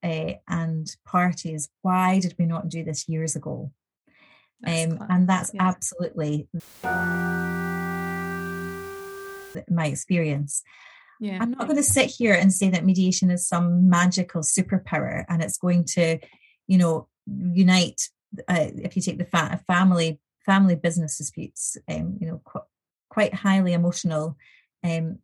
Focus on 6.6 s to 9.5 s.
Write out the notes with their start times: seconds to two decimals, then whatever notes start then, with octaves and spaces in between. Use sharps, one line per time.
6.84 F2 G4 F#5 A#5 F#6